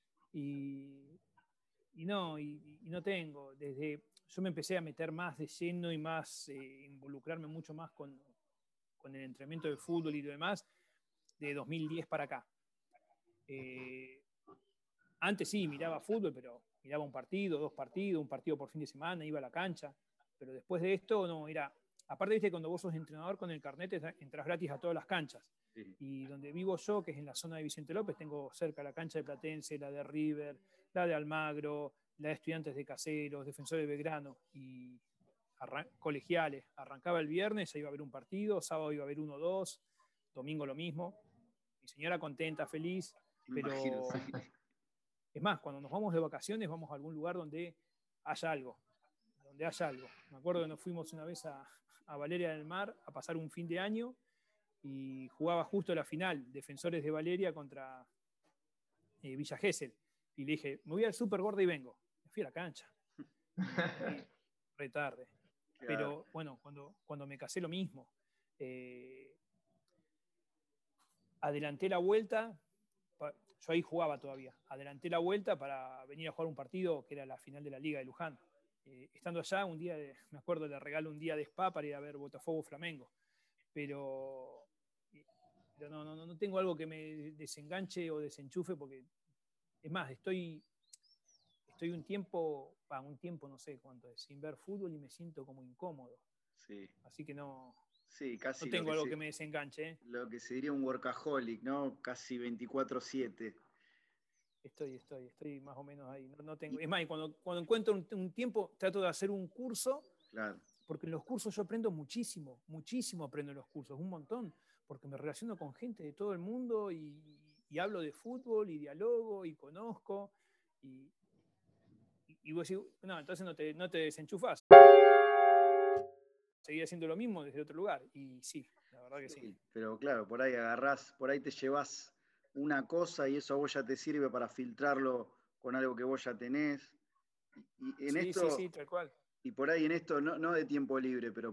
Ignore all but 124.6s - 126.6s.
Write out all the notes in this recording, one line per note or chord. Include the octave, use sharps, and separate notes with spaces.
G4 G#4 C#5 F5 G5